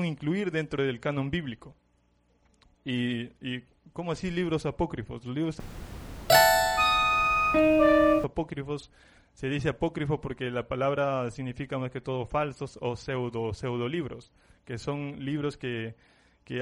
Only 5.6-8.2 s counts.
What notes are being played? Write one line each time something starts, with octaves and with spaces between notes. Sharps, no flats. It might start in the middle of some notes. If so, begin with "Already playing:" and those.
E5 F#5 A5
D#6
D#4
D5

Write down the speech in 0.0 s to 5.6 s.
incluir dentro del canon bíblico. Y, y ¿cómo así libros apócrifos? Los libros